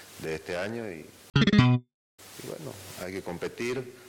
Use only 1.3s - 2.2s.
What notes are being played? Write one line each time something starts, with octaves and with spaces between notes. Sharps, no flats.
C#3
A3
G3
G#3
B2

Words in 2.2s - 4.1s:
bueno, hay que competir,